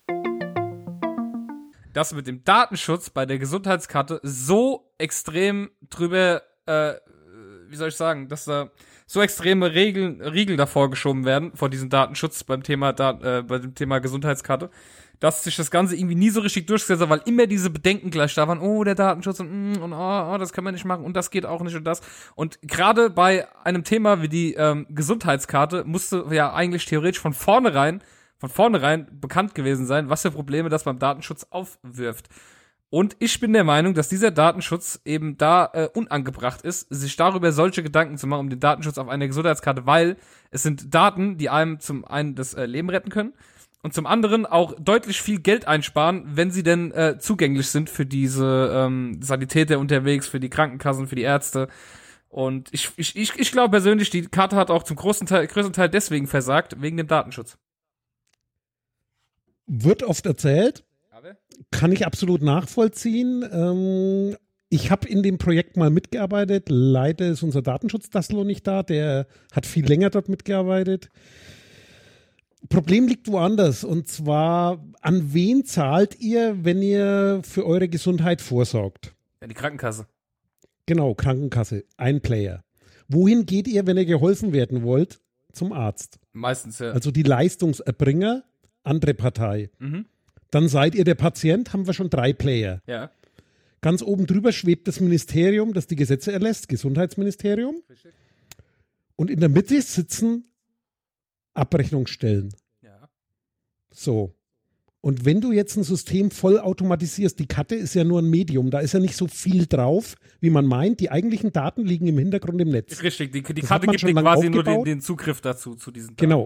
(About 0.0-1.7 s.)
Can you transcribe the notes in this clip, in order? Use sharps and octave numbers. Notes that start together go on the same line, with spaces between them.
F3 F4 F5
A#3 F4 F5
F3 D5
A2 F4 F5
F3
F3
A#3 E4 E5
A#3
A#3
D4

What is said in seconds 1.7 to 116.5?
dass mit dem Datenschutz bei der Gesundheitskarte so extrem drüber, äh, wie soll ich sagen, dass da so extreme Regeln, Riegel davor geschoben werden vor diesem Datenschutz beim Thema, äh, bei dem Thema Gesundheitskarte, dass sich das Ganze irgendwie nie so richtig durchgesetzt hat, weil immer diese Bedenken gleich da waren, oh, der Datenschutz und, mm, und oh, oh, das kann man nicht machen und das geht auch nicht und das. Und gerade bei einem Thema wie die ähm, Gesundheitskarte musste ja eigentlich theoretisch von vornherein, von vornherein bekannt gewesen sein, was für Probleme das beim Datenschutz aufwirft. Und ich bin der Meinung, dass dieser Datenschutz eben da äh, unangebracht ist, sich darüber solche Gedanken zu machen, um den Datenschutz auf einer Gesundheitskarte, weil es sind Daten, die einem zum einen das äh, Leben retten können und zum anderen auch deutlich viel Geld einsparen, wenn sie denn äh, zugänglich sind für diese ähm, Sanitäter unterwegs, für die Krankenkassen, für die Ärzte. Und ich, ich, ich, ich glaube persönlich, die Karte hat auch zum großen Teil, größten Teil deswegen versagt, wegen dem Datenschutz. Wird oft erzählt, kann ich absolut nachvollziehen. Ähm, ich habe in dem Projekt mal mitgearbeitet. Leider ist unser Datenschutz-Daslo nicht da. Der hat viel länger dort mitgearbeitet. Problem liegt woanders. Und zwar, an wen zahlt ihr, wenn ihr für eure Gesundheit vorsorgt? Ja, die Krankenkasse. Genau, Krankenkasse, ein Player. Wohin geht ihr, wenn ihr geholfen werden wollt? Zum Arzt. Meistens, ja. Also die Leistungserbringer, andere Partei. Mhm. Dann seid ihr der Patient, haben wir schon drei Player. ja. Ganz oben drüber schwebt das Ministerium, das die Gesetze erlässt, Gesundheitsministerium. Und in der Mitte sitzen Abrechnungsstellen. Ja. So. Und wenn du jetzt ein System voll automatisierst, die Karte ist ja nur ein Medium, da ist ja nicht so viel drauf, wie man meint. Die eigentlichen Daten liegen im Hintergrund im Netz. Richtig, die, die Karte gibt dir quasi nur den, aufgebaut. den Zugriff dazu, zu diesen Genau.